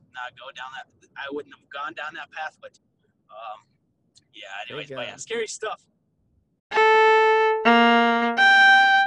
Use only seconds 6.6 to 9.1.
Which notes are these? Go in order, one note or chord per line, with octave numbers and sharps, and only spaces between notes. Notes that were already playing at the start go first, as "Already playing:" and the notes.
A4
A#3
G5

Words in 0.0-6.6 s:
not go down that. I wouldn't have gone down that path, but um, yeah. Anyways, but yeah, scary stuff.